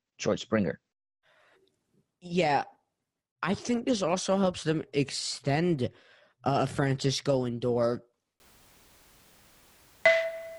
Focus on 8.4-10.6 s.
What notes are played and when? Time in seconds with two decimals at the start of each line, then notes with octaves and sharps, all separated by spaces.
10.05 E5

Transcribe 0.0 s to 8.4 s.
George Springer. Yeah, I think this also helps them extend uh, Francisco Lindor